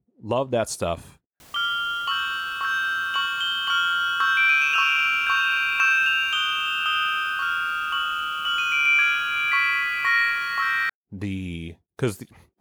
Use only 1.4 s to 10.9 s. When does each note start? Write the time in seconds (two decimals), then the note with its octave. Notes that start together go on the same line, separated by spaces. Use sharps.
1.54 D6 F6 G7
2.07 C#6 E6 G6 F#7
2.61 C#6 E6 G6
3.14 C#6 F6 F#7
3.41 G7
3.67 C#6 F6 F#7
4.20 C#6 E6 G6
4.37 D7
4.49 D#7
4.62 E7
4.73 C#6 E6 G6 F7
5.27 C#6 E6 G6
5.80 C#6 E6 G6 E7
6.06 F7
6.33 D#6 F#6 G7
6.86 D#6 F#6 G7
7.39 C#6 F6
7.92 C#6 F6 F#7
8.45 D6 F6 F#7
8.58 D#7
8.72 D7
8.86 D7
8.99 D6 F6 G#6
9.52 C#6 F6 B6
10.05 C#6 F6 A#6
10.58 C#6 E6 G6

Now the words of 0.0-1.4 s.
love that stuff.